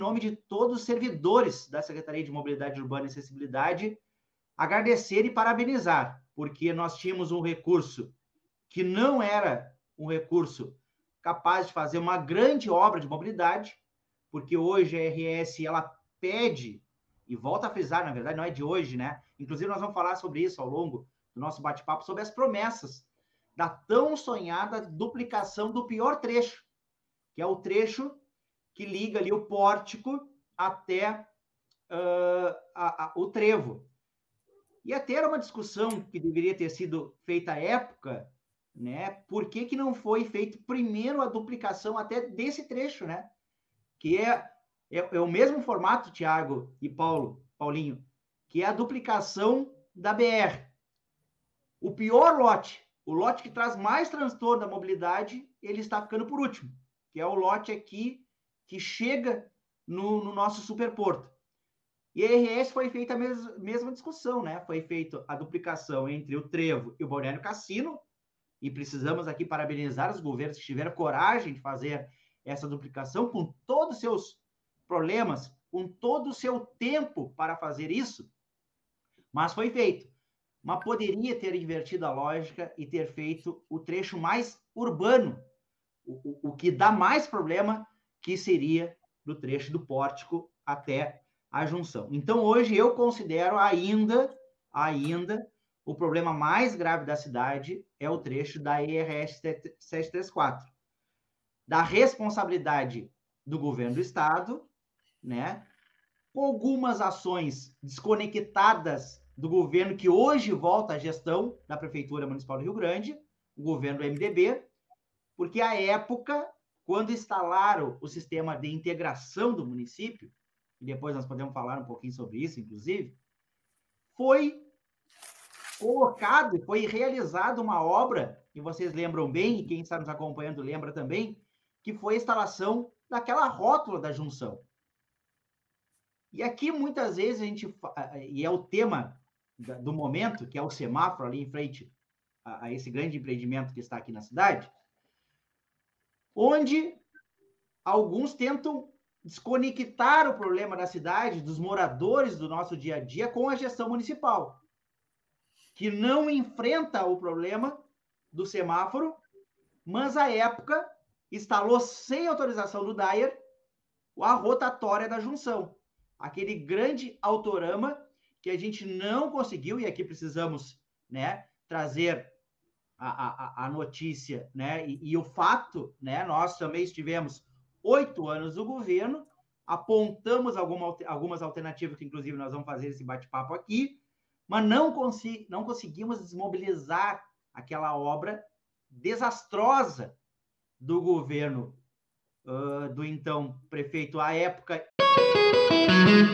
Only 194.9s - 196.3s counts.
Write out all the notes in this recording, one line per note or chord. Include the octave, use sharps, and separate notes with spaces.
C#5
B4
G#4
B4
E4
F#3
G#3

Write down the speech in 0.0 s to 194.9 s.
nome de todos os servidores da Secretaria de Mobilidade Urbana e Acessibilidade, agradecer e parabenizar, porque nós tínhamos um recurso que não era um recurso capaz de fazer uma grande obra de mobilidade, porque hoje a RS ela pede e volta a frisar, na verdade, não é de hoje, né? Inclusive nós vamos falar sobre isso ao longo do nosso bate-papo sobre as promessas da tão sonhada duplicação do pior trecho, que é o trecho que liga ali o pórtico até uh, a, a, o trevo. E até era uma discussão que deveria ter sido feita à época, né? Por que, que não foi feito primeiro a duplicação até desse trecho, né? Que é, é, é o mesmo formato, Tiago e Paulo, Paulinho, que é a duplicação da BR. O pior lote, o lote que traz mais transtorno da mobilidade, ele está ficando por último, que é o lote aqui que chega no, no nosso superporto. E a RS foi feita a mes mesma discussão, né? Foi feita a duplicação entre o Trevo e o Balneário Cassino, e precisamos aqui parabenizar os governos que tiveram coragem de fazer essa duplicação com todos os seus problemas, com todo o seu tempo para fazer isso, mas foi feito mas poderia ter invertido a lógica e ter feito o trecho mais urbano, o, o, o que dá mais problema, que seria do trecho do pórtico até a junção. Então, hoje eu considero ainda, ainda, o problema mais grave da cidade é o trecho da ERS 734. Da responsabilidade do governo do estado, né? Com algumas ações desconectadas do governo que hoje volta à gestão da Prefeitura Municipal do Rio Grande, o governo do MDB, porque à época, quando instalaram o sistema de integração do município, e depois nós podemos falar um pouquinho sobre isso, inclusive, foi colocado, foi realizada uma obra, que vocês lembram bem, e quem está nos acompanhando lembra também, que foi a instalação daquela rótula da junção. E aqui muitas vezes a gente, e é o tema do momento, que é o semáforo ali em frente a, a esse grande empreendimento que está aqui na cidade, onde alguns tentam desconectar o problema da cidade, dos moradores do nosso dia a dia, com a gestão municipal, que não enfrenta o problema do semáforo, mas à época instalou sem autorização do Dyer a rotatória da junção, aquele grande autorama que a gente não conseguiu, e aqui precisamos né, trazer a, a, a notícia né, e, e, o fato, né, nós também estivemos oito anos no governo, apontamos alguma, algumas alternativas, que inclusive nós vamos fazer esse bate-papo aqui, mas não, consi não conseguimos desmobilizar aquela obra desastrosa do governo uh, do então prefeito à época